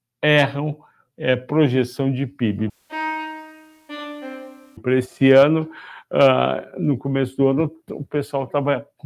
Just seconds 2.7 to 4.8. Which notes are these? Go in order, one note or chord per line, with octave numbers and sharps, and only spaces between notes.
D#4
D4
C4